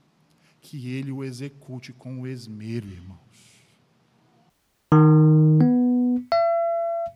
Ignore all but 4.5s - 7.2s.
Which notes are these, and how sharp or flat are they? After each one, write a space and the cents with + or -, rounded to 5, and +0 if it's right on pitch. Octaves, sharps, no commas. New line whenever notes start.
D#3 -5
B3 +0
E5 +40